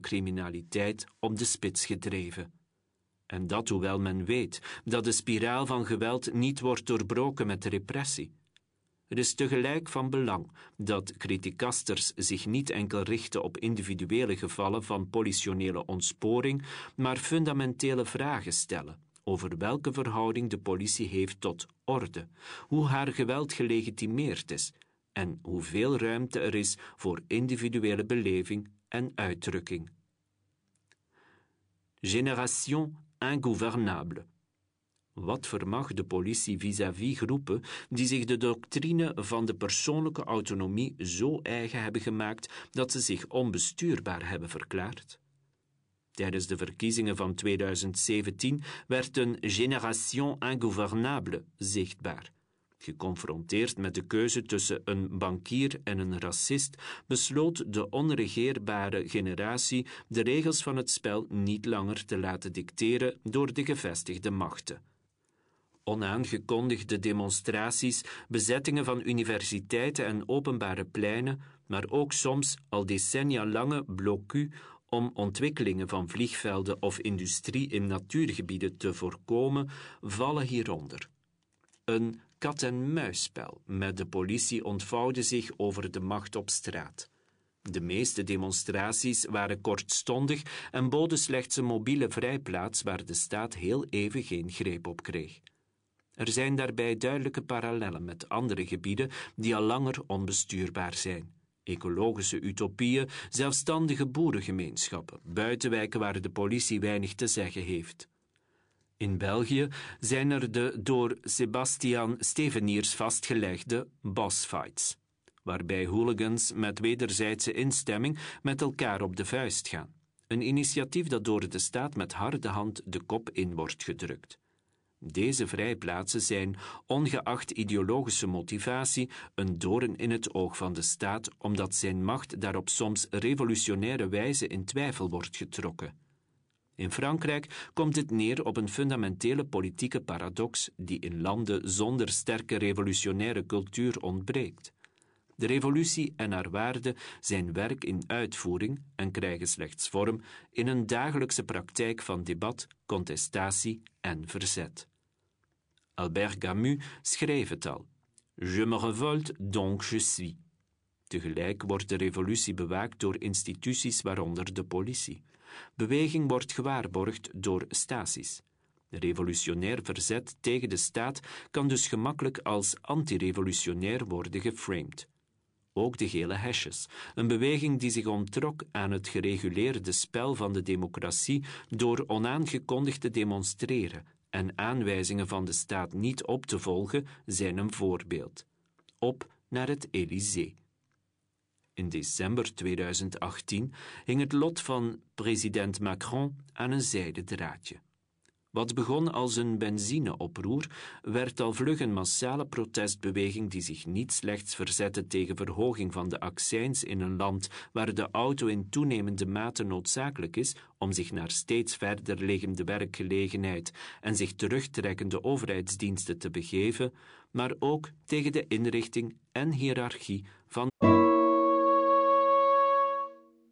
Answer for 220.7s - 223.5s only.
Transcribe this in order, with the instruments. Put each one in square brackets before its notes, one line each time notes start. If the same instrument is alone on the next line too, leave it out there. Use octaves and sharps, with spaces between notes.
[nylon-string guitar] A#3 E4 [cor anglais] C#5